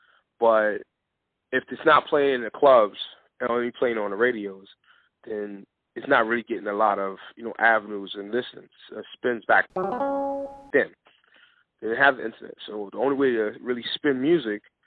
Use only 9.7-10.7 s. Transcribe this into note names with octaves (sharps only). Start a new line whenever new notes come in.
F#3
G3
B3
C#4